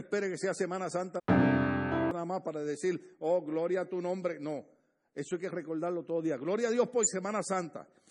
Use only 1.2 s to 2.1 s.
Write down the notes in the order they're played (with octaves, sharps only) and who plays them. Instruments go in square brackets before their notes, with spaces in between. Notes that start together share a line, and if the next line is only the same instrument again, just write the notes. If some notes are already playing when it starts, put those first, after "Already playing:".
[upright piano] F2 C3 G3 D4
E4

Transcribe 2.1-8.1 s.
nada más para decir, oh, gloria a tu nombre. No, eso hay que recordarlo todos los días. Gloria a Dios por Semana Santa,